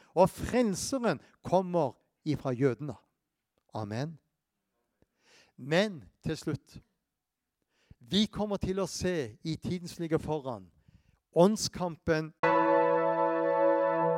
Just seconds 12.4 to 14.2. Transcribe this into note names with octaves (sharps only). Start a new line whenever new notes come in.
E3 B4 C#5 E5 A5